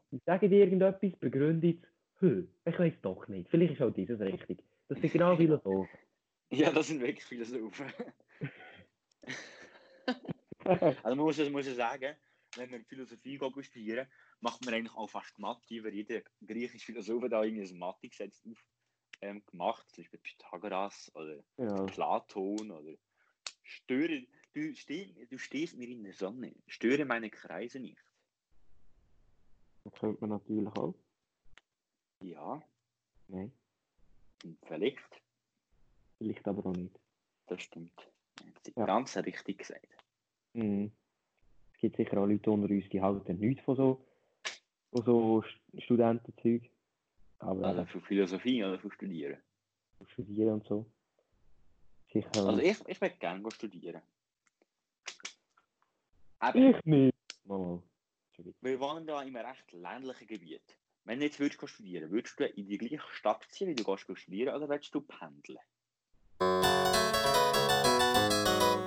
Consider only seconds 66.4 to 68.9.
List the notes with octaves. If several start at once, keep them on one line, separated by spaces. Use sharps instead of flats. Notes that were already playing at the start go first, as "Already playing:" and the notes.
Already playing: F#2
C#3 F#5 A5
F#5
A3 E5 G#5
C#5 E5
C#3 E5
B4 D#5
C#2 C#5 E5
F#5 A5
B2 E5 G#5
F#5 A5
G#2 F#5 A5
E5 G#5
F#3 D#5 F#5
B4 D#5